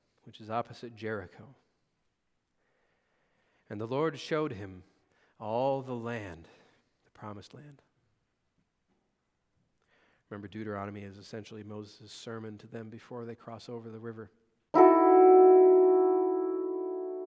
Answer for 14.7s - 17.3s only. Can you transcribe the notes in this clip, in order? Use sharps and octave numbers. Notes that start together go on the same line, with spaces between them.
D#4 E4 F#4 A4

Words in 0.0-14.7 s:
which is opposite Jericho. And the Lord showed him all the land, the promised land. Remember, Deuteronomy is essentially Moses' sermon to them before they cross over the river